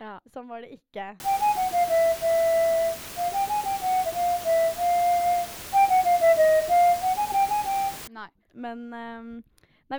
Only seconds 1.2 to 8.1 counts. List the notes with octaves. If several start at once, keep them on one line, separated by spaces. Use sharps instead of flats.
G5
G#5
F#5
F5
E5
E5
F5
G5
G#5
G5
F#5
E5
F5
E5
F5
G5
F#5
F5
E5
D#5
F5
F#5
G#5
G#5
G5
G#5
G5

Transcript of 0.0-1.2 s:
ja. Sånn var det ikke.